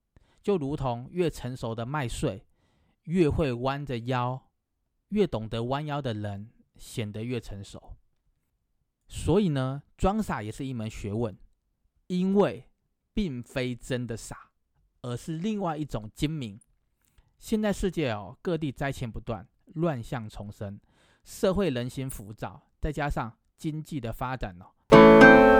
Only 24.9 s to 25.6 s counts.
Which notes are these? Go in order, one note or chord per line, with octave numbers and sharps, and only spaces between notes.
E3 A3 C#4
C4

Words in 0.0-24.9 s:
就如同越成熟的麦穗。越会弯着腰，越懂得弯腰的人显得越成熟。所以呢，装傻也是一门学问，因为并非真的傻，而是另外一种精明。现在世界哦，各地灾情不断，乱象丛生，社会人心浮躁，再加上经济的发展哦，